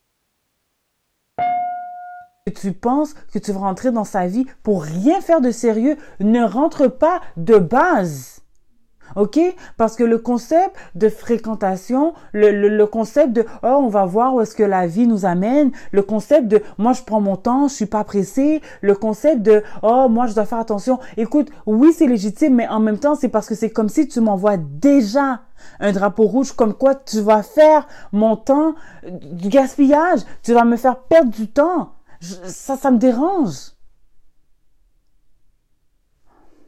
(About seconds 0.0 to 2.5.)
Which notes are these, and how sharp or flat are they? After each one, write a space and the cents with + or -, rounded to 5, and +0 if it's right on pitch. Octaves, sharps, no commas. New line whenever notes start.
F5 +40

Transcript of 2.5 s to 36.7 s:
tu penses que tu vas rentrer dans sa vie pour rien faire de sérieux, ne rentre pas de base. OK? Parce que le concept de fréquentation, le, le, concept de oh, on va voir où est-ce que la vie nous amène, le concept de moi je prends mon temps, je suis pas pressé, le concept de oh, moi je dois faire attention. Écoute, oui, c'est légitime, mais en même temps, c'est parce que c'est comme si tu m'envoies déjà un drapeau rouge comme quoi tu vas faire mon temps du gaspillage, tu vas me faire perdre du temps. ça, ça me dérange.